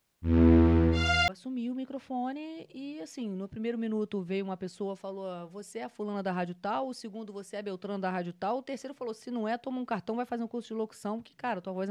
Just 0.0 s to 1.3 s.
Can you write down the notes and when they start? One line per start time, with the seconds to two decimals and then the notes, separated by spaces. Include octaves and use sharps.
0.21 E2
0.90 F5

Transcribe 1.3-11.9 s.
assumi o microfone e, assim, no primeiro minuto veio uma pessoa falou, "Ah, você é a fulana da rádio tal, o segundo, você é a Beltrano da rádio tal, o terceiro falou, se não é, toma um cartão, vai fazer um curso de locução, porque, cara, tua voz